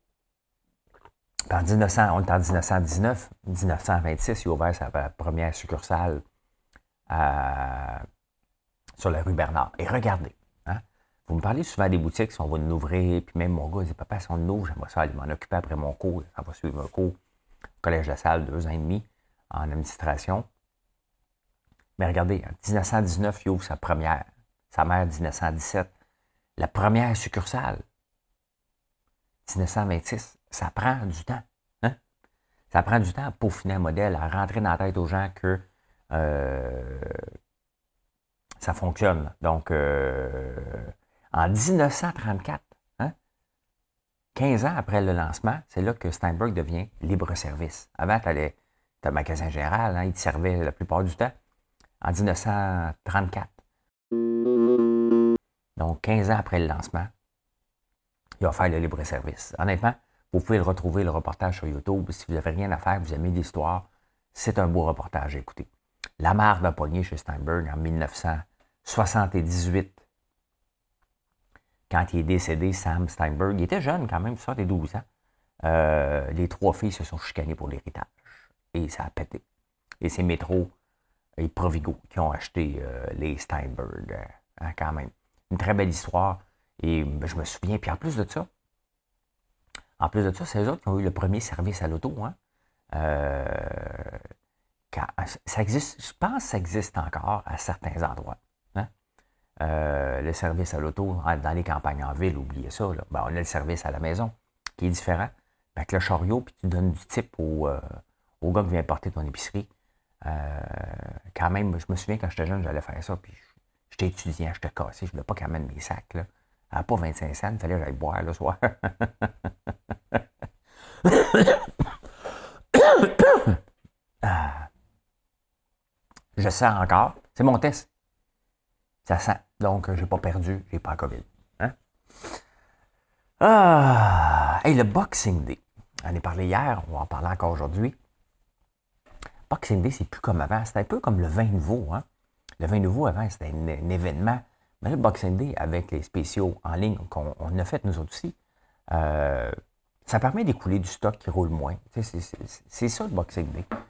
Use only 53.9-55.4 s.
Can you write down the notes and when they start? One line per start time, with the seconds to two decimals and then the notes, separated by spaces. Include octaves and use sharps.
54.11 A#2
54.45 B2
54.56 A#2
54.67 B2
54.78 A#2
55.11 A#2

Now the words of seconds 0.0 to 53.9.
En 1900, on est en 1919, 1926, il a ouvert sa première succursale sur la rue Bernard. Et regardez, hein, vous me parlez souvent des boutiques, si on va nous ouvrir, puis même mon gars dit Papa, si on ouvre, j'aimerais ça aller m'en occuper après mon cours. Ça va suivre un cours Collège de la Salle, deux ans et demi en administration. Mais regardez, en 1919, il ouvre sa première. Sa mère, 1917. La première succursale. 1926 ça prend du temps. Hein? Ça prend du temps à peaufiner un modèle, à rentrer dans la tête aux gens que euh, ça fonctionne. Donc, euh, en 1934, 15 hein, ans après le lancement, c'est là que Steinberg devient libre-service. Avant, tu allais, un magasin général, hein, il te servait la plupart du temps. En 1934,